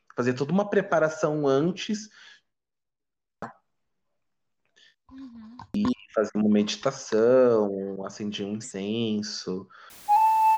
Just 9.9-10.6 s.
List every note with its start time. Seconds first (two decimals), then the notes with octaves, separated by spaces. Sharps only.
10.08 G#5
10.16 A5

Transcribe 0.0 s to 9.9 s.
fazia toda uma preparação antes uhum. e fazia uma meditação, acendia um incenso,